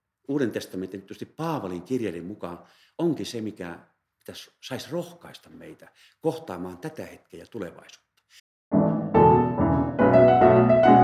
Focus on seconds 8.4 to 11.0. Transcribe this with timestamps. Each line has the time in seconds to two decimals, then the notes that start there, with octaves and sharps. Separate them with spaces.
8.71 G#1 G#2 E3 A3 D4
9.14 F#1 E2 B2 G#3 A4
9.57 E1 E2 C#3 E3
9.99 B1 B2 G#3 C#4 B4
10.13 E5
10.28 F#5
10.41 B1 B2 A3 E5
10.69 E5
10.83 B2 G#3 C#4 F#5